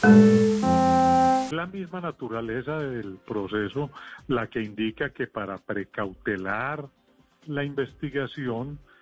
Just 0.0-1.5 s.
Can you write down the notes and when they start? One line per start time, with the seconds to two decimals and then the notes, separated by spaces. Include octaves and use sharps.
0.04 G2 A#2 G#3 A3 A4
0.63 F2 F3 C4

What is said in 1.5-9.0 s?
la misma naturaleza del proceso la que indica que para precautelar la investigación